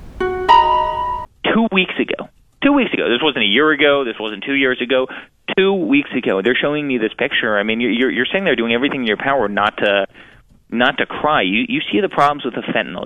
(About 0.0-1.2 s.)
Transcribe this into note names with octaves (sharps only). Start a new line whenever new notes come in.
F#4
D#5 A#5 B5